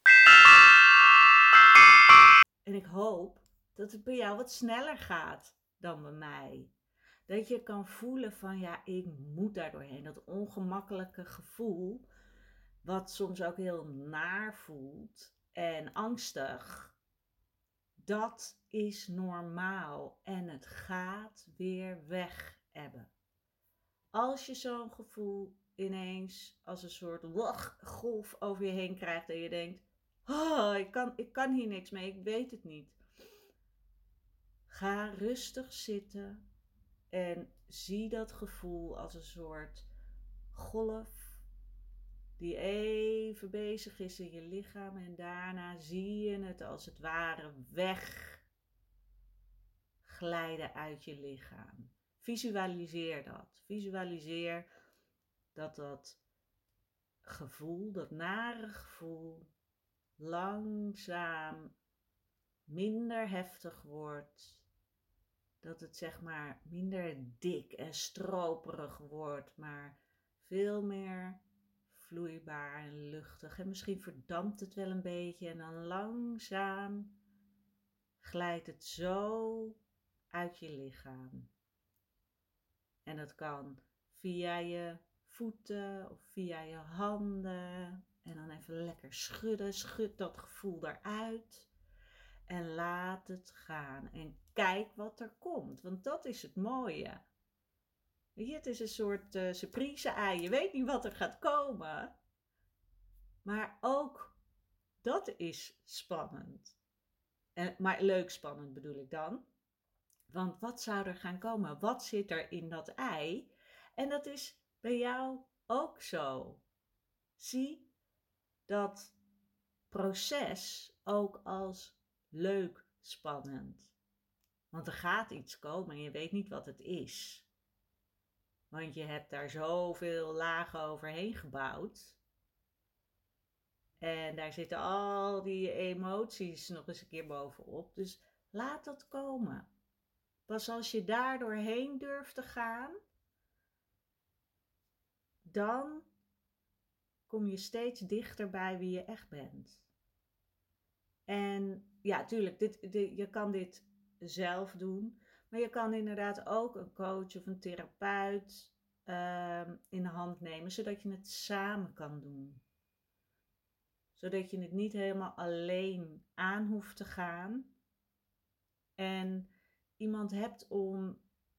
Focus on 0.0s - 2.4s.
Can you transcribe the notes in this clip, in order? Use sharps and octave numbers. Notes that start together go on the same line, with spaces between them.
G6 B6 C7 E7
E6 F6 A6 B6 E7 F7
C#6 D6 A6 B6 E7
E6 F6 G6 C7
D6 C7 C#7 D#7
C#6 D6 E6 C7 D7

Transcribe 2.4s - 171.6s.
En ik hoop dat het bij jou wat sneller gaat dan bij mij. Dat je kan voelen van ja, ik moet daar doorheen. Dat ongemakkelijke gevoel, wat soms ook heel naar voelt en angstig dat is normaal en het gaat weer weg hebben. Als je zo'n gevoel ineens als een soort golf over je heen krijgt en je denkt: oh, ik, kan, ik kan hier niks mee, ik weet het niet. Ga rustig zitten en zie dat gevoel als een soort golf die even bezig is in je lichaam en daarna zie je het als het ware weg glijden uit je lichaam. Visualiseer dat. Visualiseer dat dat gevoel, dat nare gevoel, langzaam minder heftig wordt. Dat het zeg maar minder dik en stroperig wordt, maar veel meer vloeibaar en luchtig. En misschien verdampt het wel een beetje en dan langzaam glijdt het zo uit je lichaam. En dat kan via je voeten of via je handen. En dan even lekker schudden. Schud dat gevoel eruit. En laat het gaan. En kijk wat er komt. Want dat is het mooie. Weet het is een soort uh, surprise-ei. Je weet niet wat er gaat komen. Maar ook dat is spannend. En, maar leuk spannend bedoel ik dan. Want wat zou er gaan komen? Wat zit er in dat ei? En dat is bij jou ook zo. Zie dat proces ook als leuk spannend. Want er gaat iets komen en je weet niet wat het is. Want je hebt daar zoveel lagen overheen gebouwd. En daar zitten al die emoties nog eens een keer bovenop. Dus laat dat komen. Pas als je daar doorheen durft te gaan, dan kom je steeds dichter bij wie je echt bent. En ja, tuurlijk, dit, je kan dit zelf doen. Maar je kan inderdaad ook een coach of een therapeut uh, in de hand nemen, zodat je het samen kan doen. Zodat je het niet helemaal alleen aan hoeft te gaan. En iemand hebt om